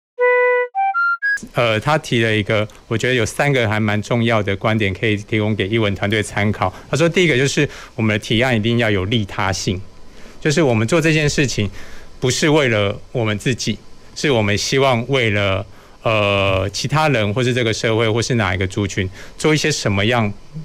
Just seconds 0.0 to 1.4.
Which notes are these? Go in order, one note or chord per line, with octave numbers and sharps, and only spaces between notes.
B4
G5
F6
G#6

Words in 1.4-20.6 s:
呃他提了一个，我觉得有三个还蛮重要的观点可以提供给艺文团队参考。他说，第一个就是我们的提案一定要有利他性。就是我们做这件事情，不是为了我们自己，是我们希望为了呃其他人，或是这个社会，或是哪一个族群，做一些什么样，